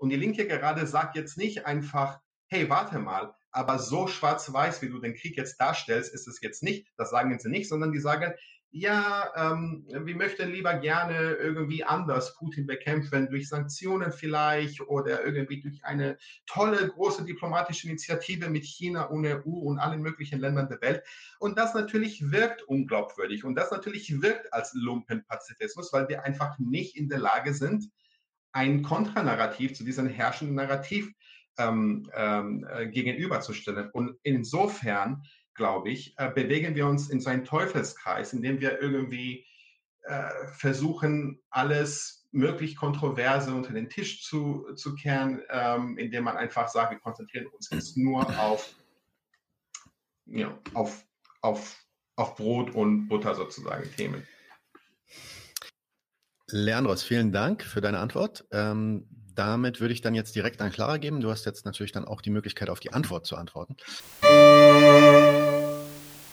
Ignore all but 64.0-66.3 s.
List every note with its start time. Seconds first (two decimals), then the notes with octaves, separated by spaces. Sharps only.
64.23 D3 D5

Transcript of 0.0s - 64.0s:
Und die Linke gerade sagt jetzt nicht einfach, hey, warte mal, aber so schwarz-weiß, wie du den Krieg jetzt darstellst, ist es jetzt nicht. Das sagen sie nicht, sondern die sagen, ja, ähm, wir möchten lieber gerne irgendwie anders Putin bekämpfen, durch Sanktionen vielleicht oder irgendwie durch eine tolle, große diplomatische Initiative mit China und EU und allen möglichen Ländern der Welt. Und das natürlich wirkt unglaubwürdig und das natürlich wirkt als Lumpenpazifismus, weil wir einfach nicht in der Lage sind, ein Kontranarrativ zu diesem herrschenden Narrativ ähm, ähm, äh, gegenüberzustellen. Und insofern, glaube ich, äh, bewegen wir uns in so einen Teufelskreis, in dem wir irgendwie äh, versuchen, alles möglich Kontroverse unter den Tisch zu, zu kehren, ähm, indem man einfach sagt, wir konzentrieren uns jetzt nur auf, ja, auf, auf, auf Brot und Butter sozusagen Themen. Leandros, vielen Dank für deine Antwort. Ähm, damit würde ich dann jetzt direkt an Clara geben. Du hast jetzt natürlich dann auch die Möglichkeit, auf die Antwort zu antworten.